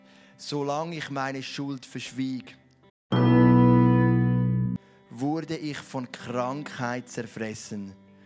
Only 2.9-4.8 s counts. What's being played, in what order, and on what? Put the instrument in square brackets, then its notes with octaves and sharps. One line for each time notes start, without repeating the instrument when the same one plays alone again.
[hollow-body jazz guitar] B1 [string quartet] B3 [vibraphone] E4 B4